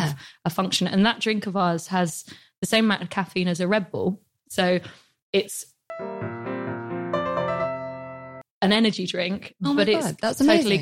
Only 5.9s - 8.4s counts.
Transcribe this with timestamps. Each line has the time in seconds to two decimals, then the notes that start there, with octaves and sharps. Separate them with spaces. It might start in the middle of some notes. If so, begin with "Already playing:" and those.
Already playing: E5
5.99 G3 A#3
6.21 A#2
6.45 G3 C4
6.67 A#2
6.90 F3 C4
7.13 F2 D5
7.25 C5
7.36 C3 F3 C4 D5
7.48 E5
7.59 C3 E5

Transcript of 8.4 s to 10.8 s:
an energy drink Oh but it's that's totally amazing.